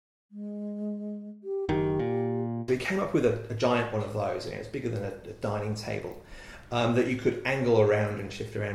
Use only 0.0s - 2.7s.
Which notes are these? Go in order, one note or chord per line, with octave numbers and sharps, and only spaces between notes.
G#3
G4
F#1 D#3 G4
A#2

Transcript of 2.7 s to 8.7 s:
We came up with a, a giant one of those. You know, it's bigger than a, a dining table. Um, that you could angle around and shift around.